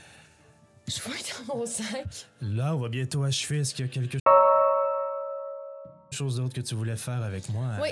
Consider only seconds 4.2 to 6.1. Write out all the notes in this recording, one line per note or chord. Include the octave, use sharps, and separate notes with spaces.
C#5 D#5 A#5 C#6 E6